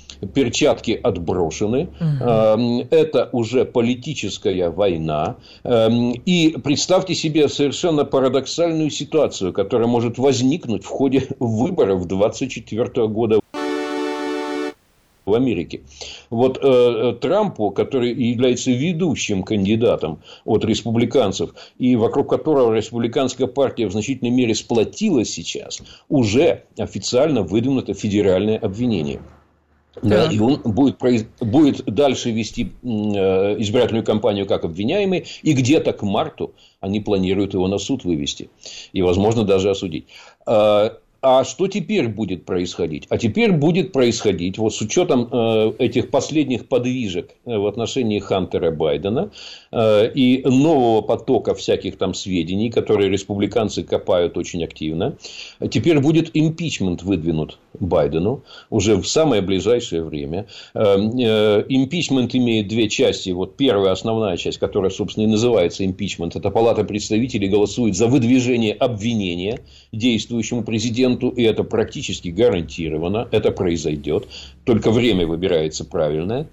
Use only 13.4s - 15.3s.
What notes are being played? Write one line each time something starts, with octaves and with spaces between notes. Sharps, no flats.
D4 F#4 A4